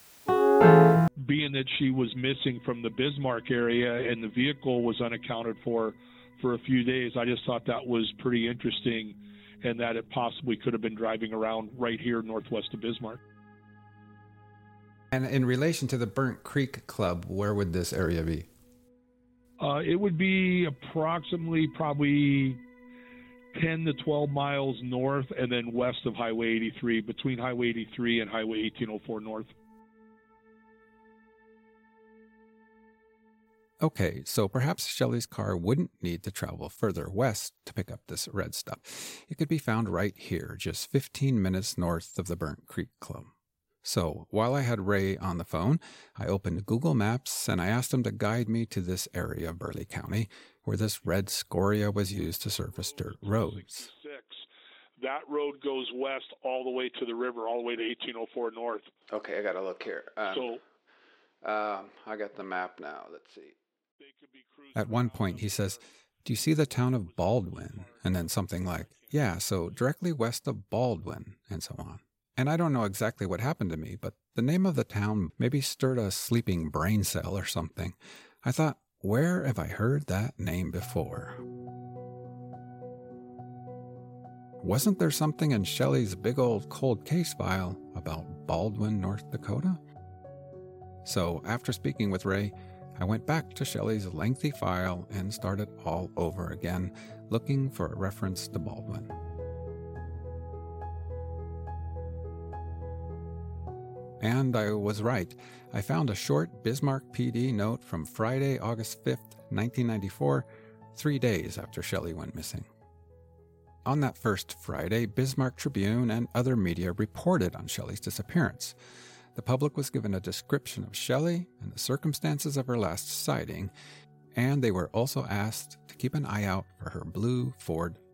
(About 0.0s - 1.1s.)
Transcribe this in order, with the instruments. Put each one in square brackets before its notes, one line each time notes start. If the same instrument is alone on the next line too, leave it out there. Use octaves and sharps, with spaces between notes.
[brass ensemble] C#4 G#4 [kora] F#4
[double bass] E3 [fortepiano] A3 A4 [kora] F4 C5 F5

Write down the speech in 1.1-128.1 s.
being that she was missing from the Bismarck area and the vehicle was unaccounted for for a few days, I just thought that was pretty interesting, and that it possibly could have been driving around right here northwest of Bismarck. And in relation to the Burnt Creek Club, where would this area be? Uh, it would be approximately probably 10 to 12 miles north and then west of Highway 83, between Highway 83 and Highway 1804 north. Okay, so perhaps Shelly's car wouldn't need to travel further west to pick up this red stuff. It could be found right here, just 15 minutes north of the Burnt Creek Club. So while I had Ray on the phone, I opened Google Maps and I asked him to guide me to this area of Burleigh County where this red scoria was used to surface dirt roads. That road goes west all the way to the river, all the way to 1804 north. Okay, I got to look here. Um, so um, I got the map now. Let's see. At one point, he says, Do you see the town of Baldwin? And then something like, Yeah, so directly west of Baldwin, and so on. And I don't know exactly what happened to me, but the name of the town maybe stirred a sleeping brain cell or something. I thought, where have I heard that name before? Wasn't there something in Shelly's big old cold case file about Baldwin, North Dakota? So, after speaking with Ray, I went back to Shelly's lengthy file and started all over again, looking for a reference to Baldwin. And I was right. I found a short Bismarck PD note from Friday, August 5th, 1994, three days after Shelly went missing. On that first Friday, Bismarck Tribune and other media reported on Shelly's disappearance. The public was given a description of Shelly and the circumstances of her last sighting, and they were also asked to keep an eye out for her blue Ford